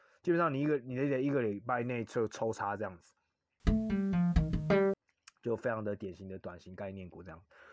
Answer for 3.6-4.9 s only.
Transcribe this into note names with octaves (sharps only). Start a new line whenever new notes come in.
A3
G3
F3
D#3
D#3
G3